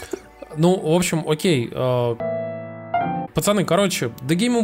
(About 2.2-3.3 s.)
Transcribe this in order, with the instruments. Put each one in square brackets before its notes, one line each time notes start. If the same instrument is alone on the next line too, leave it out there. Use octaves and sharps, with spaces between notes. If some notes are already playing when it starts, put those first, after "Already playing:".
Already playing: [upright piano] A2 E3 A#3 E5
F5
E2 D3 F3 C4 G5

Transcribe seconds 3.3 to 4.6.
пацаны, короче, The Game